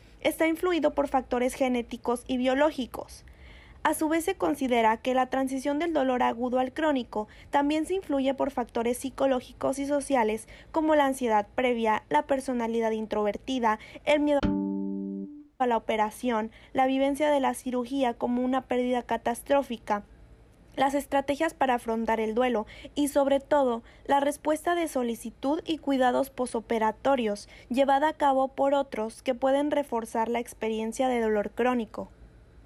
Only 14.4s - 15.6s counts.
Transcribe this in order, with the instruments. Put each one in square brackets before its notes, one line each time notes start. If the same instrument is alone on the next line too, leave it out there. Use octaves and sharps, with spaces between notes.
[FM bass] G3 [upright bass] D4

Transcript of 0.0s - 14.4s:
está influido por factores genéticos y biológicos. A su vez se considera que la transición del dolor agudo al crónico también se influye por factores psicológicos y sociales como la ansiedad previa, la personalidad introvertida, el miedo